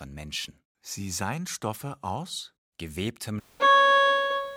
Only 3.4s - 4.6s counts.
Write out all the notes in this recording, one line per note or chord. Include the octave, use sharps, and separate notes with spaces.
C#5